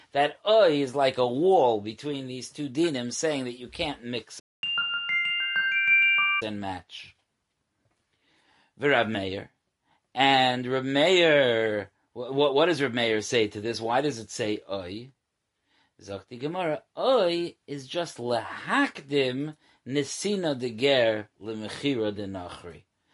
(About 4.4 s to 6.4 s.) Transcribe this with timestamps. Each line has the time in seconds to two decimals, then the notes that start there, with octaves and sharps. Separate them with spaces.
4.63 F7
4.78 F6
4.94 F6
5.09 C7
5.25 F7
5.40 G6
5.56 G6
5.72 D7
5.88 D7
6.02 F7
6.18 D6